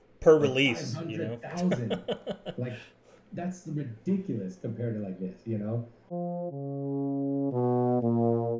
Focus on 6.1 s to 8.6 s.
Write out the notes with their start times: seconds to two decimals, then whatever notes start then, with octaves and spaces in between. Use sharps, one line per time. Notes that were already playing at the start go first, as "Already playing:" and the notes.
Already playing: F3
6.52 C#3
7.52 B2
8.02 A#2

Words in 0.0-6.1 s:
Per Like release, you know. 500,000. like, that's ridiculous compared to like this, you know?